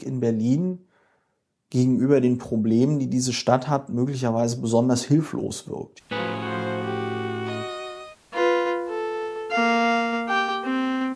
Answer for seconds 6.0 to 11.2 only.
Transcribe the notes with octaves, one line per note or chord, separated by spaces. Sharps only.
A2 F3 F#3 C#4 G#4 B4
F3 F#4 C5
G4
D#5 D#6
F4 B4
A4
A#3 F5
G4 G5
C4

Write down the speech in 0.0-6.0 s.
in Berlin gegenüber den Problemen, die diese Stadt hat, möglicherweise besonders hilflos wirkt.